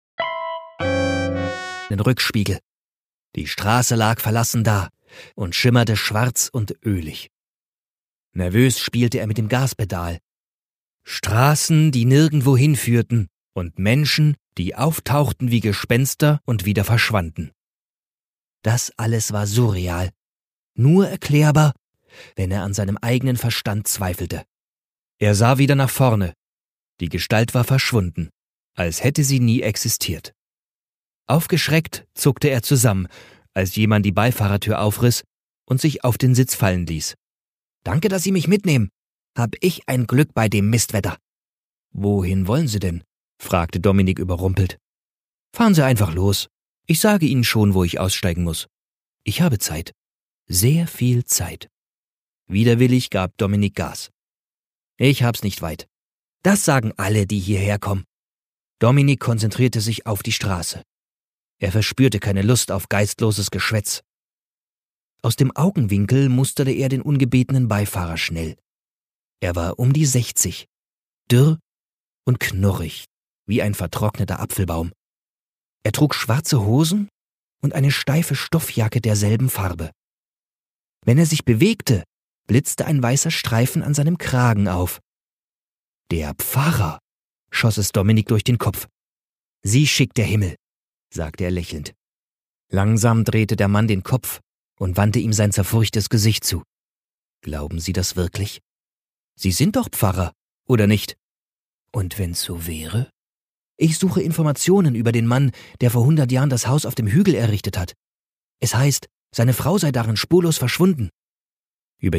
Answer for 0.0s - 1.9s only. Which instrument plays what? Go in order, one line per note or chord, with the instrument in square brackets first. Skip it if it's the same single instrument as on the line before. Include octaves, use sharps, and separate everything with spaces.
[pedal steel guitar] E5 B5 C6
[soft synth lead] F#2 [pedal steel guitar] E3 C#4 [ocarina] C5 [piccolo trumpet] G5
[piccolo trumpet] F#4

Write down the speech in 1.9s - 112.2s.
den Rückspiegel. Die Straße lag verlassen da und schimmerte schwarz und ölig. Nervös spielte er mit dem Gaspedal. Straßen, die nirgendwo hinführten, und Menschen, die auftauchten wie Gespenster und wieder verschwanden. Das alles war surreal, nur erklärbar, wenn er an seinem eigenen Verstand zweifelte. Er sah wieder nach vorne. Die Gestalt war verschwunden, als hätte sie nie existiert. Aufgeschreckt zuckte er zusammen, als jemand die Beifahrertür aufriss und sich auf den Sitz fallen ließ. Danke, dass Sie mich mitnehmen. Hab ich ein Glück bei dem Mistwetter. Wohin wollen Sie denn? fragte Dominik überrumpelt. Fahren Sie einfach los. Ich sage Ihnen schon, wo ich aussteigen muss. Ich habe Zeit. Sehr viel Zeit. Widerwillig gab Dominik Gas. Ich hab's nicht weit. Das sagen alle, die hierher kommen. Dominik konzentrierte sich auf die Straße. Er verspürte keine Lust auf geistloses Geschwätz. Aus dem Augenwinkel musterte er den ungebetenen Beifahrer schnell. Er war um die sechzig, dürr und knurrig, wie ein vertrockneter Apfelbaum. Er trug schwarze Hosen und eine steife Stoffjacke derselben Farbe. Wenn er sich bewegte, blitzte ein weißer Streifen an seinem Kragen auf. Der Pfarrer, schoss es Dominik durch den Kopf. Sie schickt der Himmel, sagte er lächelnd. Langsam drehte der Mann den Kopf und wandte ihm sein zerfurchtes Gesicht zu. Glauben Sie das wirklich? Sie sind doch Pfarrer, oder nicht? Und wenn's so wäre? Ich suche Informationen über den Mann, der vor hundert Jahren das Haus auf dem Hügel errichtet hat. Es heißt, seine Frau sei darin spurlos verschwunden. Über